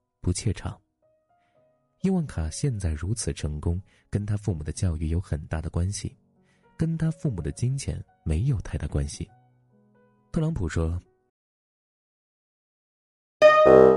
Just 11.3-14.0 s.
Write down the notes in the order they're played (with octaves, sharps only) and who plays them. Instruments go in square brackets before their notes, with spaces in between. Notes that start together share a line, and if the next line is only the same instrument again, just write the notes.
[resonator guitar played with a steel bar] D#5
[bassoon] C2